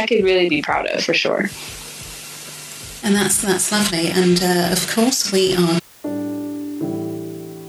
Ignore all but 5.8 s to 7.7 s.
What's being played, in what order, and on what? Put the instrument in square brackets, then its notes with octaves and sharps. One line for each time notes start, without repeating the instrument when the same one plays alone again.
[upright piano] A2 G3 D4
A2 E3 G3 E4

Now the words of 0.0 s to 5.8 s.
could really be proud of, for sure. And that's that's lovely. And uh, of course, we are